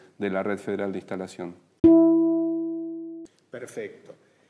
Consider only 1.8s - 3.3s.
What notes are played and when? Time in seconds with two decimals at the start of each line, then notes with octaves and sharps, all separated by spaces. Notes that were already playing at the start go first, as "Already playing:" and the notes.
1.84 E4